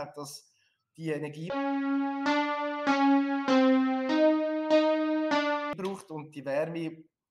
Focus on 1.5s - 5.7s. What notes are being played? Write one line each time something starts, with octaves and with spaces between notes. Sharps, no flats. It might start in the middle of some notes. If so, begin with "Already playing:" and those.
Already playing: C#4
D4
C#4
C4
D#4
D#4
D4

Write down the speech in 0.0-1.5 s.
hat, dass die Energie